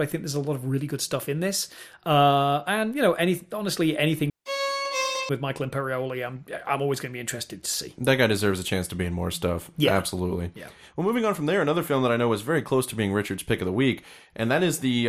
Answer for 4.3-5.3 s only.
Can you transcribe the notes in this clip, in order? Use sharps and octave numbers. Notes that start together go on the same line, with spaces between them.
C#5
C5